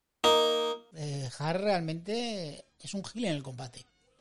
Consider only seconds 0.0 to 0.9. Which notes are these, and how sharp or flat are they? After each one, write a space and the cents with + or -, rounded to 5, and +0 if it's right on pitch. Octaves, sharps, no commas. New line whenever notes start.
A#3 +0 D#4 +0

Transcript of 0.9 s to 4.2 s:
Eh, Hart realmente es un gil en el combate.